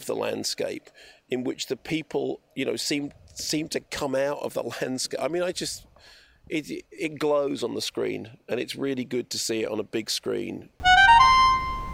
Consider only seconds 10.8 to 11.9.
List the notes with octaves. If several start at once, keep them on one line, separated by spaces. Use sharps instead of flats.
F#5
G5
A#5
C6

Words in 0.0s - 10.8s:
the landscape in which the people you know seem seem to come out of the landscape I mean I just it it glows on the screen, and it's really good to see it on a big screen.